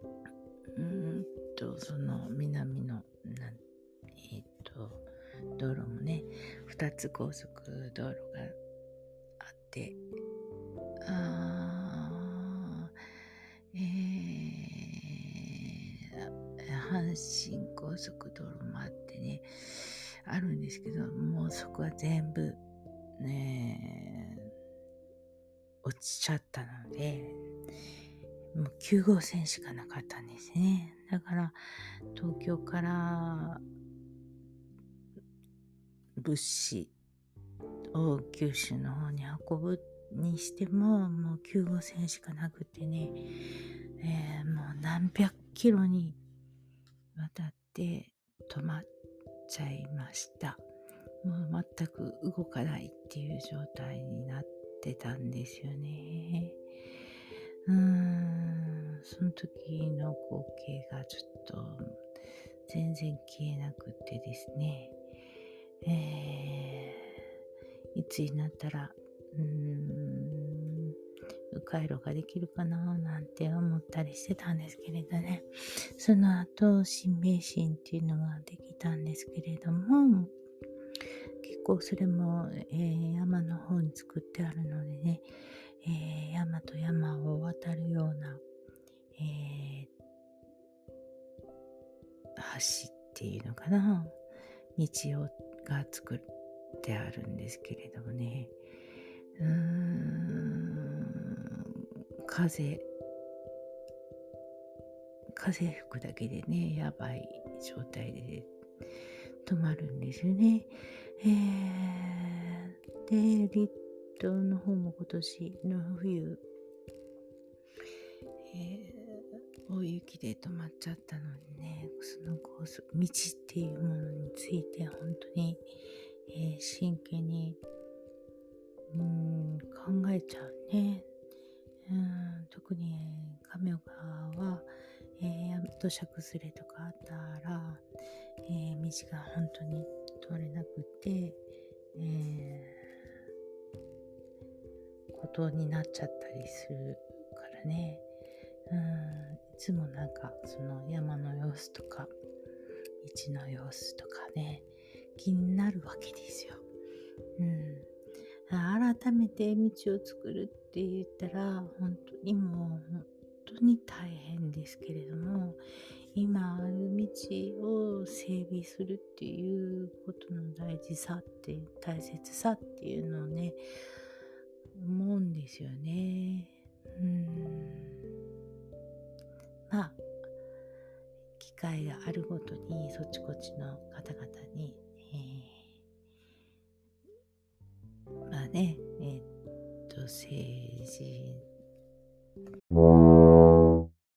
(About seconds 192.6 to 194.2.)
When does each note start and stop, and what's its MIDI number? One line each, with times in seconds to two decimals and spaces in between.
192.73 193.77 40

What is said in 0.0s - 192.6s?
うんと、その南の、なんえっ、ー、と、道路もね、二つ高速道路があって、あえー、阪神高速道路もあってね、あるんですけど、もうそこは全部、ね、落ちちゃったので、もう9号線しかなかったんですね。だから、東京から物資を九州の方に運ぶ にしても、もう9号線しかなくてね、えー、もう何百キロに渡って止まっちゃいました。もう全く動かないっていう状態になってたんですよね。うーん、その時の光景がちょっと全然消えなくてですね。えー、いつになったら、うーん、回路ができるかななんて思ったりしてたんですけれどね。その後、新名神っていうのができたんですけれども、結構それも、えー、山の方に作ってあるのでね、えー、山と山を渡るような、えー、橋っていうのかな、道をが作ってあるんですけれどもね、うーん、風、風吹くだけでね、やばい状態で止まるんですよね。えー、で、リットの方も今年の冬、えー、大雪で止まっちゃったのにね、そのコース、道っていうものについて本当に、えー、真剣に、うん、考えちゃうね。うん特に亀岡は、えー、土砂崩れとかあったら、えー、道が本当に通れなくて、えー、ことになっちゃったりするからね。うんいつもなんかその山の様子とか道の様子とかね気になるわけですよ。うん改めて道を作るって言ったら本当にもう本当に大変ですけれども今ある道を整備するっていうことの大事さって大切さっていうのをね思うんですよね。うんまあ機会があるごとにそっちこっちの方々に、えー、ね、え、っと、政治、